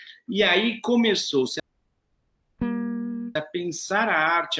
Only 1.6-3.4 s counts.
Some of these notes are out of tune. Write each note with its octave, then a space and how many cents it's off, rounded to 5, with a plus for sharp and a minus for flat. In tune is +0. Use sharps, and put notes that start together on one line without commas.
G3 +0 A#3 +25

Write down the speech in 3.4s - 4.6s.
a pensar a arte,